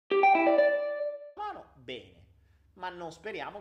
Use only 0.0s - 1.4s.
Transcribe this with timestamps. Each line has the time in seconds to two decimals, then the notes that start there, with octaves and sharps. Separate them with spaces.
0.11 G4
0.23 G5
0.35 E4
0.47 D5
0.58 D5